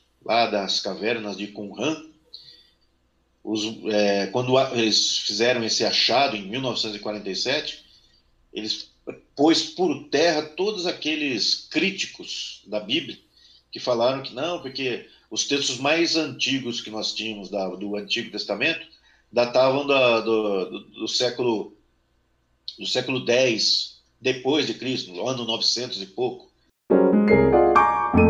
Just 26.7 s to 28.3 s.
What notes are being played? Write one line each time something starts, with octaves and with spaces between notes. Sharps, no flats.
F#3 G3 C#4 G#4 A#4 C5
G#3
C2 G#4 A#4 C#5 C7
F4 G#4 D5 D#5 F#5
G#5 A#5 C#6 D6 G6
F2 A3 A#3 A4 D#7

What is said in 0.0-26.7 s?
lá das cavernas de Qumran, os, é, quando eles fizeram esse achado em 1947, eles pôs por terra todos aqueles críticos da Bíblia que falaram que não, porque os textos mais antigos que nós tínhamos da, do Antigo Testamento datavam da, do, do, do, século do século 10 depois de Cristo, no ano 900 e pouco